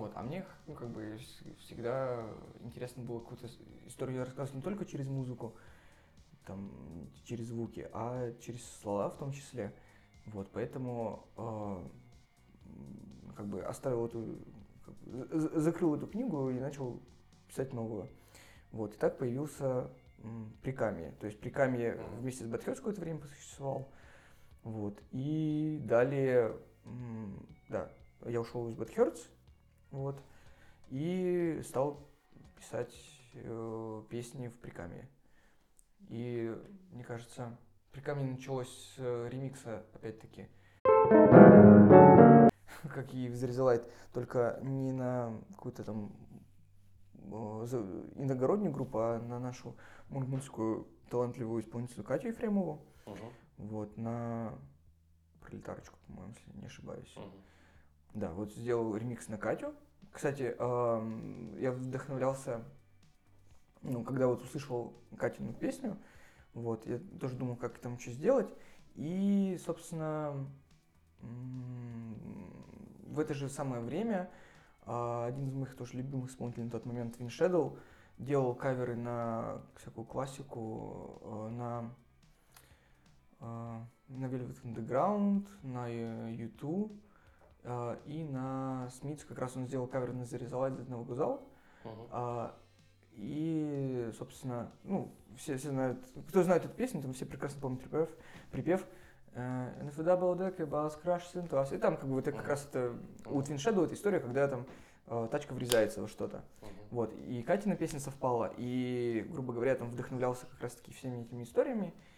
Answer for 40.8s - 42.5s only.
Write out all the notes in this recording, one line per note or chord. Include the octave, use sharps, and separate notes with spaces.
A4 C5
A3 D#4
B2 E3 F3 G3 G#3 B3
G#2 G#3
D3 F#3 C#4 F#4 A5
D3 A#3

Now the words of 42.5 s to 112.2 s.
как и в The только не на какую-то там э, иногороднюю группу, а на нашу мурманскую талантливую исполнительницу Катю Ефремову. Мгм. Вот, на пролетарочку, по-моему, если не ошибаюсь. Мгм. Да, вот сделал ремикс на Катю. Кстати, я вдохновлялся, ну, когда вот услышал Катину песню, вот, я тоже думал, как там что сделать. И, собственно, в это же самое время а, один из моих тоже любимых исполнителей на тот момент, Вин Shadow, делал каверы на всякую классику, э, на, э, на Velvet Underground, на э, U2, а, и на Смитс как раз он сделал кавер на Зарезалайт одного Гузал. А, и, собственно, ну, все, все знают, кто знает эту песню, там все прекрасно помнят припев, припев э, decker bus crashes into us. И там как бы это как раз это у Twin Shadow эта история, когда там э, тачка врезается во что-то. Мгм. Вот, и Катина песня совпала, и, грубо говоря, там вдохновлялся как раз-таки всеми этими историями,